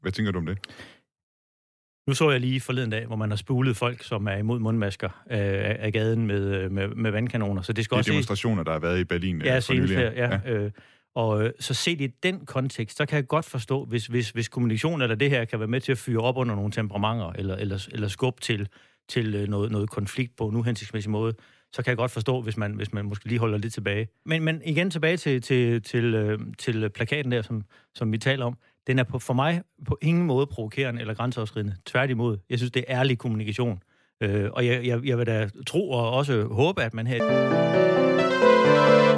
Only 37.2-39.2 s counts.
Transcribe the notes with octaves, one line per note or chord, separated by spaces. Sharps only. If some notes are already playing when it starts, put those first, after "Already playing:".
Already playing: A3 D5
C3
E3
F#3
C4
F#3 E5
C5
A3 B4
C5
D3 D5
E5
A3 D5
B4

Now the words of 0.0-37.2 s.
Hvad tænker du om det? Nu så jeg lige forleden dag, hvor man har spulet folk, som er imod mundmasker øh, af gaden med, øh, med, med vandkanoner. Så det skal De også demonstrationer, der har været i Berlin. Ja, øh, senest her, ja. Øh, og øh, så set i den kontekst, så kan jeg godt forstå, hvis, hvis, hvis kommunikation eller det her kan være med til at fyre op under nogle temperamenter, eller, eller, eller skubbe til, til øh, noget, noget konflikt på en uhensigtsmæssig måde, så kan jeg godt forstå, hvis man, hvis man måske lige holder lidt tilbage. Men, men igen tilbage til, til, til, øh, til plakaten der, som, som vi taler om. Den er på, for mig på ingen måde provokerende eller grænseoverskridende. Tværtimod. Jeg synes, det er ærlig kommunikation. Øh, og jeg, jeg, jeg vil da tro og også håbe, at man her i